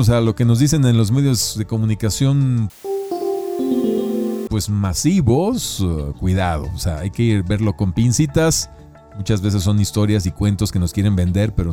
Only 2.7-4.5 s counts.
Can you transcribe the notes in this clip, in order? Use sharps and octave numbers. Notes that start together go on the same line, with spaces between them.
G4
F4
G4
C4
B3
A3
B3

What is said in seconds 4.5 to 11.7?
pues masivos, uh, cuidado, o sea, hay que verlo con pincitas. Muchas veces son historias y cuentos que nos quieren vender, pero